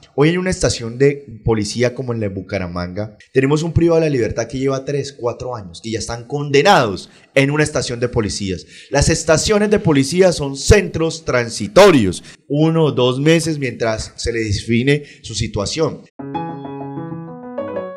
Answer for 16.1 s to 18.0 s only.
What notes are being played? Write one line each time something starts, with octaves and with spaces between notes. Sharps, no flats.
C#3
E3 G#5
C#3
C#3
C#3
E3
E3
B3
B3
G#2 C#5
B4
F#3 C#5